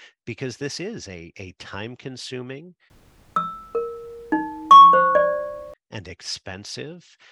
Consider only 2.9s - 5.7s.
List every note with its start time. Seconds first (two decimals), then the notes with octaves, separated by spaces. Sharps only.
3.36 E6
3.75 A#4
4.32 D#4
4.71 C#6
4.93 C5
5.15 D5